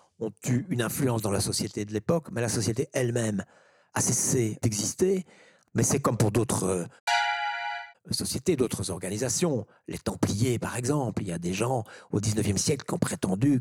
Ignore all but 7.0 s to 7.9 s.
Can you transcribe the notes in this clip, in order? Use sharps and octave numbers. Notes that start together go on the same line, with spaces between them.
F5 G#5 A#5 F#6 B6 D7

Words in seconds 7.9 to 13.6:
sociétés, d'autres organisations. Les Templiers, par exemple, il y a des gens au 19e siècle qui ont prétendu